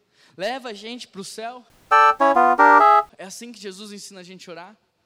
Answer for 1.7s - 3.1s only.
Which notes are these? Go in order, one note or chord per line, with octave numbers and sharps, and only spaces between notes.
A4 D5 G5 E6
C#4 E4 C#5
B3 F4
D4 G4 A#4
G#4 E5